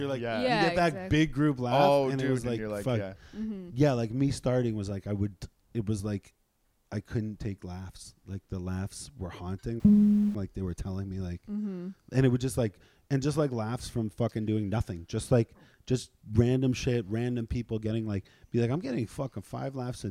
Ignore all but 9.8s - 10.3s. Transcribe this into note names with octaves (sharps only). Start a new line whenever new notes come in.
G#3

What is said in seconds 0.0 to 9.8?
You're like yeah. Yeah. you get that exactly. big group laugh Oh, and dude, it was and like, you're like, fuck. yeah. Mm-hmm. yeah, like me starting was like I would. It was like I couldn't take laughs. Like the laughs were haunting.